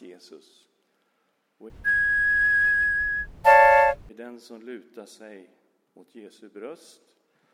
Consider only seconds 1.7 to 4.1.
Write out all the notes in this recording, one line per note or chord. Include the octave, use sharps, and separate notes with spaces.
G#6
C#5 D5 F5 A5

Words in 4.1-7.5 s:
är den som lutar sig mot Jesu bröst.